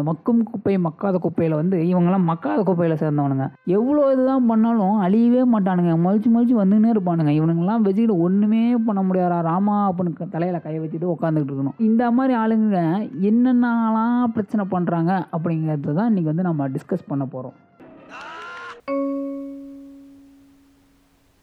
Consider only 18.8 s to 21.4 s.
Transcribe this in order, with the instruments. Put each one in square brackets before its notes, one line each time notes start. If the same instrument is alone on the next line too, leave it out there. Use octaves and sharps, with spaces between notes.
[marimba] C#4 C#5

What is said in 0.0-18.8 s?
அந்த மக்கும் குப்பை மக்காத குப்பையில் வந்து இவங்கெல்லாம் மக்காத குப்பையில் சேர்ந்தவனுங்க. எவ்வளோ இதுதான் பண்ணாலும் அழியவே மாட்டானுங்க. மொழிச்சு மொழிச்சு வந்துன்னே இருப்பானுங்க. இவனுங்கெல்லாம் வச்சுக்கிட்டு ஒன்றுமே பண்ண முடியாதா? ராமா அப்படின்னு தலையில் கையை வச்சுட்டு உட்காந்துக்கிட்டு இருக்கணும். இந்த மாதிரி ஆளுங்க என்னென்னலாம் பிரச்சனை பண்ணுறாங்க அப்படிங்கிறது தான் இன்றைக்கி வந்து நம்ம டிஸ்கஸ் பண்ண போகிறோம்